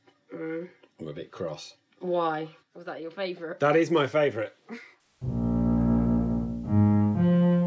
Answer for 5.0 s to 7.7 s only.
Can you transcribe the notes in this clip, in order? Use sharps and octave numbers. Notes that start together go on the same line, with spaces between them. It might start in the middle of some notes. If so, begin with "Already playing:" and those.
A#1
G#2
F3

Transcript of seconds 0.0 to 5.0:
Mm. I'm a bit cross. Why? Was that your favourite? That is my favourite.